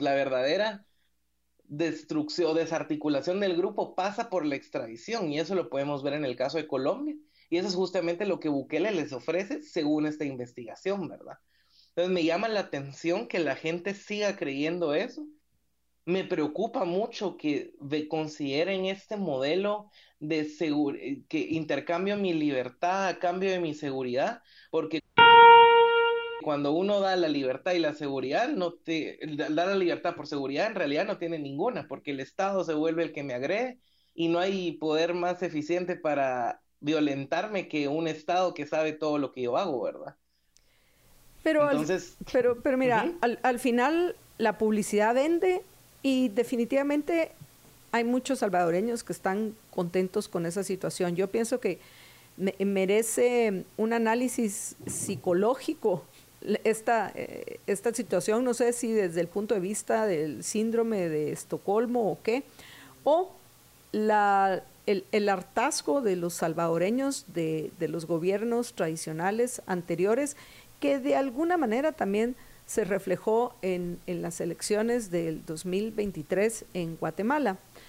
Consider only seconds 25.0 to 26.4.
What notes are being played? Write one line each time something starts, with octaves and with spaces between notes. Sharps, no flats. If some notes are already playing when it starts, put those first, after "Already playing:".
A#4